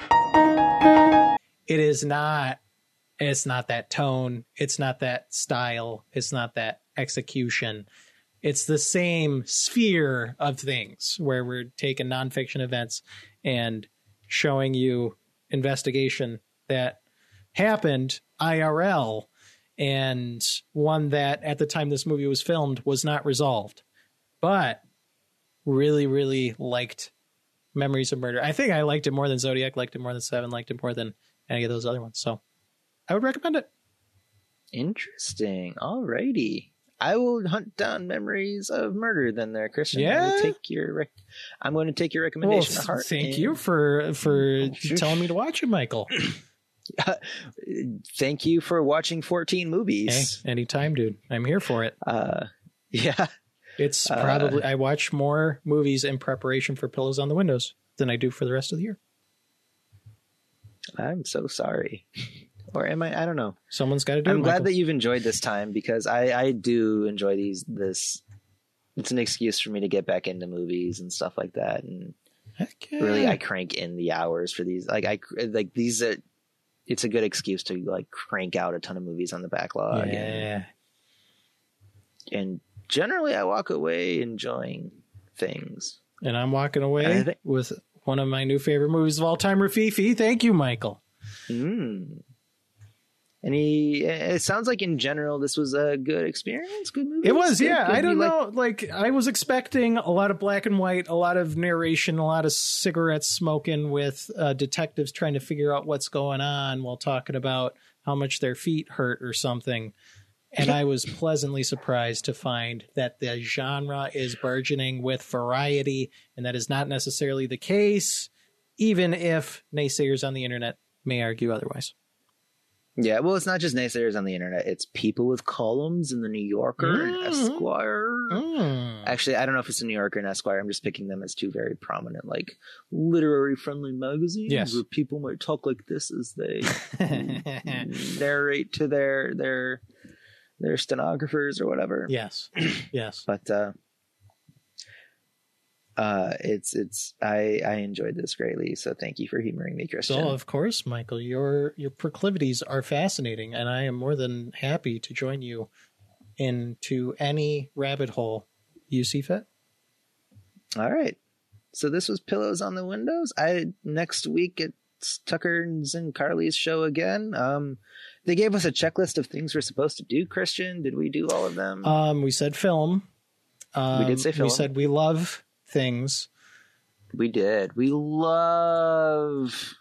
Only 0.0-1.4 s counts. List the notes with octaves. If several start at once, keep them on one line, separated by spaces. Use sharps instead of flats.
A#5
D#4 A#5
G#5
D#4 G#5
A#5
G#5